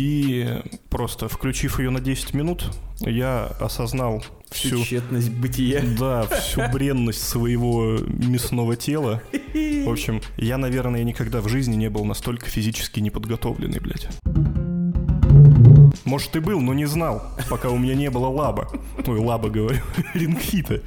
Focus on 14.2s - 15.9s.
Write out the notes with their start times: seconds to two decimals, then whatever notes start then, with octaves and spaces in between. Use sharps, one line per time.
14.26 F3
14.35 D#3
14.45 F#3
14.55 F3
14.95 F3
15.09 F#3
15.23 F3
15.29 C#3
15.35 D#3
15.45 C#3
15.51 C3
15.55 A#2
15.65 C#3
15.76 C#3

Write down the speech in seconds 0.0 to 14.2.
И просто включив ее на 10 минут, я осознал всю, Тщетность бытия. да, всю бренность своего мясного тела. В общем, я, наверное, никогда в жизни не был настолько физически неподготовленный, блядь.